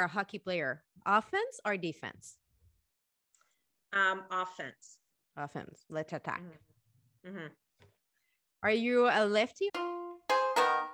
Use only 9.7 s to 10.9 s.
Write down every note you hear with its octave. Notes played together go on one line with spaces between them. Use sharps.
F4
G#4 C5
D#3 B3 A#4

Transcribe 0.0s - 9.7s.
a hockey player? Offense or defense? um offense Offense. Let's attack. Mhm. Mhm. Are you a lefty